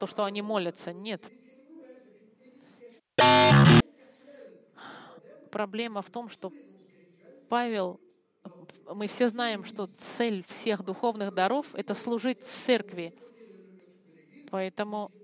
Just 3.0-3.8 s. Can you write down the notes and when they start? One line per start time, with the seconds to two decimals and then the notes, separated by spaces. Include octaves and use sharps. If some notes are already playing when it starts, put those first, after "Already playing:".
3.20 D#5 A5
3.50 C#2
3.66 D#2 A#2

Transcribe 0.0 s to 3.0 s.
что они молятся. Нет.